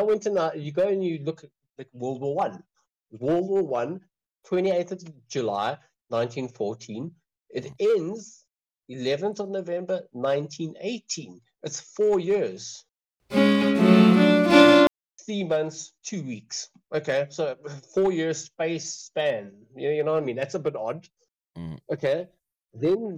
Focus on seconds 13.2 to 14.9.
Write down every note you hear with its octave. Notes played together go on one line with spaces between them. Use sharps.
G#3 C#4
F3 F#3 A3
D4
C#4 D4 F4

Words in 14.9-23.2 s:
three months, two weeks. Okay, so four years space span. You know, you know what I mean? That's a bit odd. Mm. Okay, then